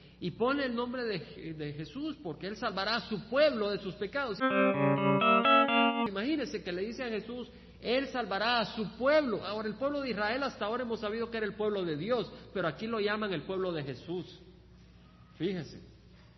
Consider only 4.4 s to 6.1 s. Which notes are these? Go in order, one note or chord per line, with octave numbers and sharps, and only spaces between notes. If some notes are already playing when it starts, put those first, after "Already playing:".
Already playing: C4
G3
C#3
G3
A#3 E5
C#4 E5
A#3 F5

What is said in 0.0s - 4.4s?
y pone el nombre de, Jesús porque Él salvará a su pueblo de sus pecados.